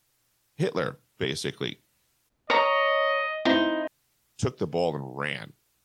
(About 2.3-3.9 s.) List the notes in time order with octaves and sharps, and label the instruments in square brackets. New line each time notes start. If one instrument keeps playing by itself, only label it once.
[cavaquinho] C#5 A#5 [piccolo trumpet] D#5
[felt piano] C4 E4 [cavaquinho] D#4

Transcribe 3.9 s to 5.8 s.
took the ball and ran